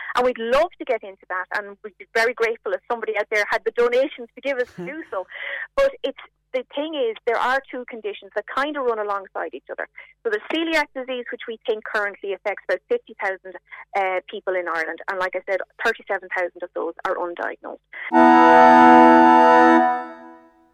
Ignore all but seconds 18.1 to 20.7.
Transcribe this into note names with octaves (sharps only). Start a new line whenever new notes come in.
B3 E4 F#5 A5 A#5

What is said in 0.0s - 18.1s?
and we'd love to get into that, and we'd be very grateful if somebody out there had the donations to give us to do so. But it's the thing is, there are two conditions that kind of run alongside each other. So the celiac disease, which we think currently affects about 50,000 uh, people in Ireland, and like I said, 37,000 of those are undiagnosed.